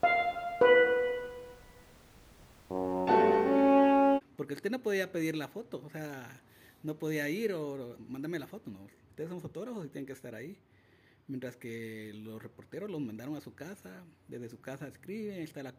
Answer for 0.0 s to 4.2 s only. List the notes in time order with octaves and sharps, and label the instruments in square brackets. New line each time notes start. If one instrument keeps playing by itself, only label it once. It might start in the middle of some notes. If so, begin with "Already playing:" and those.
[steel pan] F5
B4
[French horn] F#2
[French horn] G2 [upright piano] A3 F#4 A5
[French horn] C#4